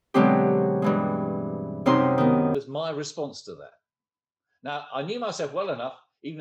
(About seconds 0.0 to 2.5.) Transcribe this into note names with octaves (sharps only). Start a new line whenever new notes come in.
B2 D3 F#3 G#3 C4 G4
G2 E3 G#3
F#2 C3 C4 D#4 C6
D#3 B3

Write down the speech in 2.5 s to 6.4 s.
as my response to that. Now, I knew myself well enough, even